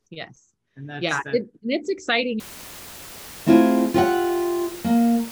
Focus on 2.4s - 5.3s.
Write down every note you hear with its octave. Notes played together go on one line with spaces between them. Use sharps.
A3 C4 E4 F4 G4 G#4
F4 G4 B4 D#5 E5 F#5
A#3